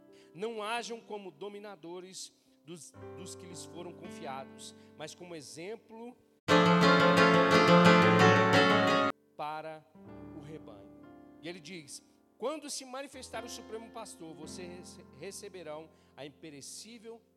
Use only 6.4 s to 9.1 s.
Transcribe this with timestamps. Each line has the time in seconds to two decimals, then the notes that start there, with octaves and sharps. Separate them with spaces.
6.48 F3 A3 D4 G#4
6.66 F3
6.81 A3 C#4 F4
7.00 F3
7.17 A3 C#4 F4
7.34 F3
7.51 A3 D4 F4 G#4
7.68 F3
7.85 A3 D4 F4 G#4
8.02 A2
8.19 F#3 C#4 F#4 A4
8.36 A2
8.53 F#3 C#4 F#4 A4
8.70 G#3
8.87 C#4 G#4